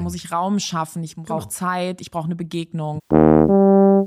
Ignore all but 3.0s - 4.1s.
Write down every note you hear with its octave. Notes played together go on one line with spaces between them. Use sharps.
D#2
G3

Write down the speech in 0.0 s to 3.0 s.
muss ich Raum schaffen. Ich brauche genau. Zeit, ich brauche eine Begegnung.